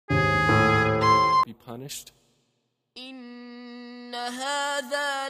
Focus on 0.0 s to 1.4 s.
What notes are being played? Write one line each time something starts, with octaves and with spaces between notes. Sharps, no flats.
D#2 G#2 G#4
A2
C6